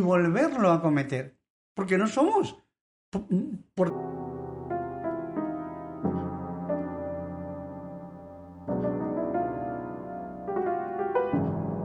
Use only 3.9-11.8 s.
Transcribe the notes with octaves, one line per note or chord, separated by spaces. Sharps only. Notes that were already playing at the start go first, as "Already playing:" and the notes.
Already playing: E2 C3 E3 F#4
F4
E4
D#4
F2 C#3 F#3
D4
C#2 B2 F#3 D4
D4
D#4
E4
F4
G4
F#4
F4
G4
B4
G#1 F#2 C#3 E3